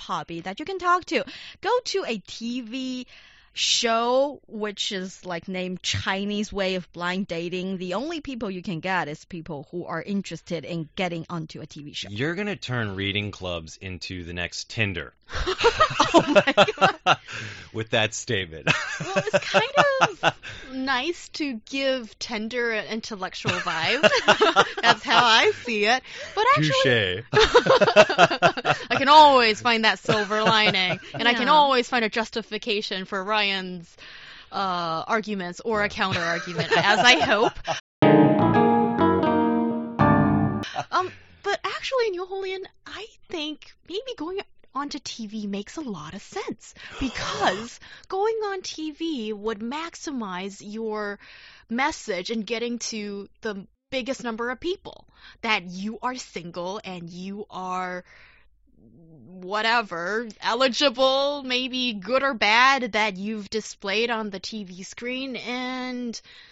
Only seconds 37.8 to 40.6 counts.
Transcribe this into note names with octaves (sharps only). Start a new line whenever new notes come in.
D3 D#3 F3 G#3 D#4
A#1 E4
A#3 G#4 G#5
F#2 E4
A#3 D#4
G#1 D2 D5 A5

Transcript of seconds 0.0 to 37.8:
hobby that you can talk to. Go to a TV show which is like named Chinese way of blind dating. The only people you can get is people who are interested in getting onto a TV show. You're gonna turn reading clubs into the next Tinder. oh my god. With that statement. Well, it's kind of nice to give Tinder an intellectual vibe. That's how I see it. But actually, I can always find that silver lining, and I can always find a justification for Ryan's uh, arguments or a counter argument, as I hope.